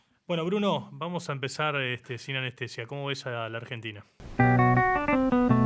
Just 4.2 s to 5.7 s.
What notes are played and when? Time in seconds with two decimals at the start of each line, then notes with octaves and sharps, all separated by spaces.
4.39 B2 F#3 G4
4.59 F#4
4.77 F#4
4.95 D4
5.08 D4
5.13 C4
5.32 B3
5.49 B2 A3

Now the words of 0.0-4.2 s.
Bueno, Bruno, vamos a empezar este, sin anestesia. ¿Cómo ves a la Argentina?